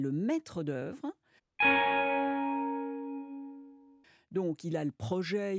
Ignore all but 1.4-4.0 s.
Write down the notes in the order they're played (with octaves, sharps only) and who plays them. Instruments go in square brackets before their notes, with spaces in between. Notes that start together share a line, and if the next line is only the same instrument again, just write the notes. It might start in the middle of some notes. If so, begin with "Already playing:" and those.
[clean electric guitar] C#4 A#4 G#5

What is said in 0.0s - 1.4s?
est le maître d'œuvre.